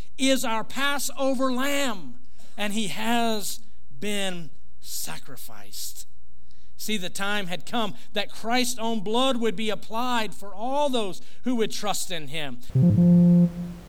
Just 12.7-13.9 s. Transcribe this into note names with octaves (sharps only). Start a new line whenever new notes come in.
C3
F3
G#2
F3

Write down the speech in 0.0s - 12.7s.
is our Passover lamb, and he has been sacrificed. See, the time had come that Christ's own blood would be applied for all those who would trust in him.